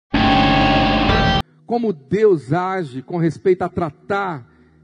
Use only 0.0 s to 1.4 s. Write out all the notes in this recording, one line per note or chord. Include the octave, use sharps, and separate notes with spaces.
G1 D2 G#2 A3 C#4 G4 C#5
D#1 A1 G4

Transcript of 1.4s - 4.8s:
como Deus age com respeito a tratar